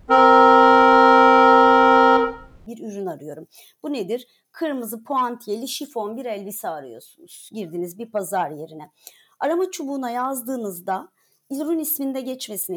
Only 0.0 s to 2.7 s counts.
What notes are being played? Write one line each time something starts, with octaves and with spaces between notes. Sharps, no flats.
C4 A#4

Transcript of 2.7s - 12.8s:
bir ürün arıyorum. Bu nedir? Kırmızı puantiyeli şifon bir elbise arıyorsunuz. Girdiniz bir pazar yerine. Arama çubuğuna yazdığınızda ürün isminde geçmesine